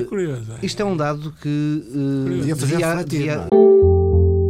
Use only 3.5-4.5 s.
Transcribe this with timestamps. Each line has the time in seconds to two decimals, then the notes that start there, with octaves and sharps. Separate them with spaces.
3.52 A3 G4
3.82 F2
4.12 F2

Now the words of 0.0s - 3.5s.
é curioso. É. Isto é um dado que uh, devia, fazer, devia é?